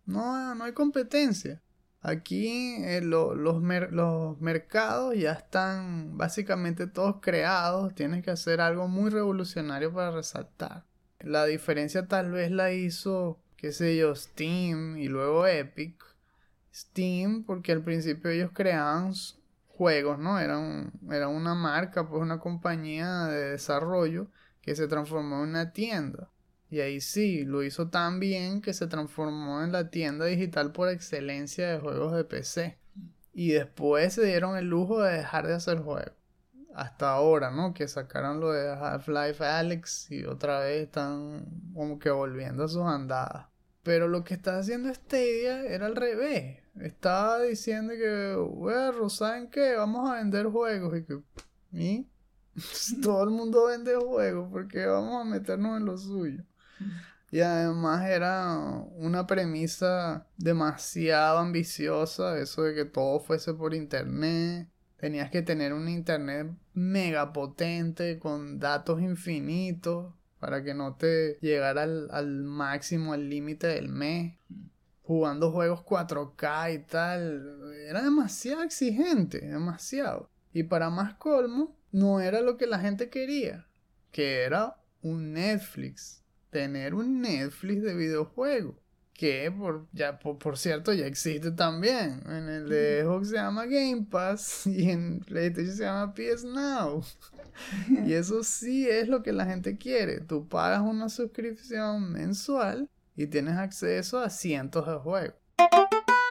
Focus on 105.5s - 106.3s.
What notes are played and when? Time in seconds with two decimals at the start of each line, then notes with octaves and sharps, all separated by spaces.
105.59 F4
105.72 F4
105.76 G4
105.92 A4
106.08 B4